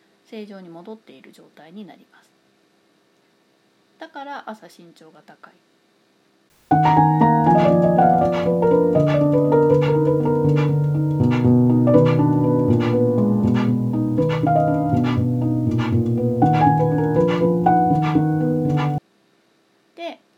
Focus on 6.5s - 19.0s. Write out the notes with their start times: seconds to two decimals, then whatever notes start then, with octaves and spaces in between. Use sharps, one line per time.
6.71 D#3 F#5
6.85 A#5
6.97 D#3 G#5
7.21 A#3 A#5
7.46 F3 G#5
7.55 D#5
7.65 D5
7.71 F3
7.84 D#5
7.96 B3 F#5
8.02 F5
8.13 B4
8.21 F3 D5
8.45 F3 B4
8.62 A#4
8.71 D4 B4
8.95 D3 D#5
9.14 D5
9.21 D4
9.33 B4
9.45 B3
9.52 A#4
9.70 D3 B4
9.88 A#4
9.94 D#4
10.07 B4
10.20 B3
10.25 A#4
10.44 D3
10.69 D3
10.94 D#4
11.20 B2
11.44 B2
11.69 D#4
11.87 D5
11.94 D#3 B4
12.19 D4
12.44 B3
12.68 A#2
12.93 B3
13.18 G#3
13.44 B2
13.68 B2
13.93 D#4
14.18 D#3 B4
14.43 D#3 F5
14.55 D#5
14.67 D4
14.93 B2
15.17 B2
15.41 D#4
15.67 A#2
15.92 A#2
16.17 B3
16.42 D#3 F#5
16.61 G#5
16.66 D#3
16.79 B4
16.91 D4
16.98 A#4
17.16 F3 B4
17.41 F3 B4
17.66 D#4 F#5
17.90 D#3
18.15 D#3
18.40 B3
18.65 D3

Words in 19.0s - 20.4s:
で